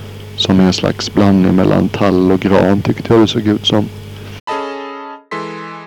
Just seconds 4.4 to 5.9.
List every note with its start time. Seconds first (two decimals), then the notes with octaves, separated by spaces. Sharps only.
4.47 C#4 G#4 A4 D#5 A5 B5
5.31 E3 G#3 A4 C6 B6